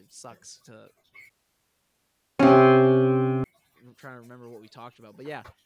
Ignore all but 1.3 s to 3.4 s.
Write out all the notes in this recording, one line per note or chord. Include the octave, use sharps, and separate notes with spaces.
C3 C#4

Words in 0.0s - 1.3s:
It sucks to